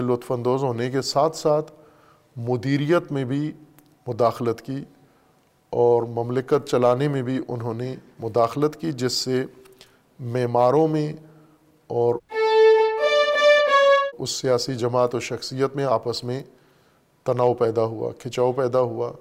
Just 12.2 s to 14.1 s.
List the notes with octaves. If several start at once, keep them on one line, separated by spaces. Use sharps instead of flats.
A4
D5
D5
C#5